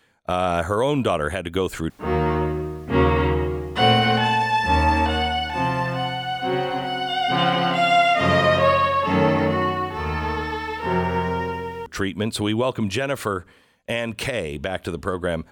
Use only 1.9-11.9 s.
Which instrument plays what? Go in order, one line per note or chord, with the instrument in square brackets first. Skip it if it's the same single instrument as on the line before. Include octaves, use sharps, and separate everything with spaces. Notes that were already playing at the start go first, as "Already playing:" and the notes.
[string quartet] D#2 D#3 F#3 A#3
D#2 C#3 F#3 A#3 C#4
A#2 A3 C4 F#5
A5
D#2 D#3 A#3 C#4
F#5
C3 F3 C4 A5
F#5
C#3 F#3 C4
F#5
C#3 F3 C4
F5
F#2 C#3 F3 A3 D#5
C#5
F#2 D#3 F#3 A3 C#4 A4
F#4
D#2 D#3 A3 A4
F2 C3 F#3 A#4